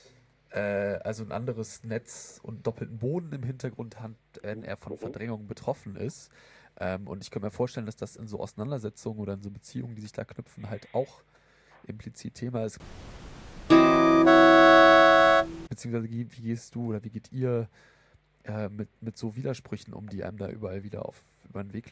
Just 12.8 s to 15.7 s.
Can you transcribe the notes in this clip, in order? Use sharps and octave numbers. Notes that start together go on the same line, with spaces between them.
E3 F#3 C4 D#5 D6
C#5 E5 F#5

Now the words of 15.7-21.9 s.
Beziehungsweise wie, wie gehst du oder wie geht ihr äh, mit, mit so Widersprüchen um, die einem da überall wieder auf über den Weg